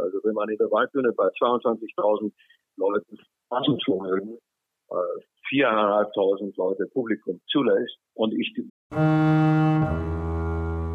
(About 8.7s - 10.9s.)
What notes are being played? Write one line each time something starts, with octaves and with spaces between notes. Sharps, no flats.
D#3
E2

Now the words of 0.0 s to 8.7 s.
Also wenn man in der Waldbühne bei 22.000 Leuten Massenvermögen äh, 4.500 Leute Publikum zulässt und ich